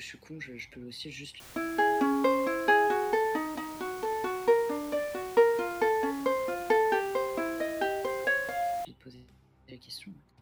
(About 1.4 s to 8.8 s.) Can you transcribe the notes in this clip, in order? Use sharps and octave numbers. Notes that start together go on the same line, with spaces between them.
E4
G#4
C#4
C5
E4
G#4
F#4
A4
D#4
D#4
F#4
A4
F#4
A#4
D4
D5
F#4
A#4
F4
A4
C#4
C5
F4
A4
G4
C5
E4
D#5
G4
C5
C#5
F5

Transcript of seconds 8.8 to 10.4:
lui poser la question.